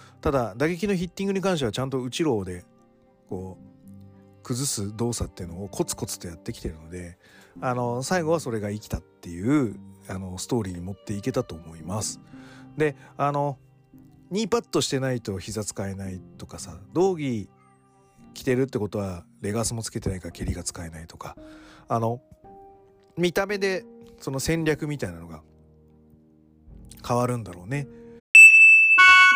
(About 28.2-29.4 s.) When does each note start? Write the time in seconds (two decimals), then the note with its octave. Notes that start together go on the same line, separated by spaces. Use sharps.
28.35 E7
28.98 C#6 F#6